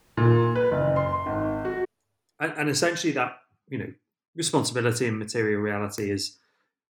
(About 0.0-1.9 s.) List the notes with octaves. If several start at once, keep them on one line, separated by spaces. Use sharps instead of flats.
A#2
B4
F#1
C6
G#1
F#4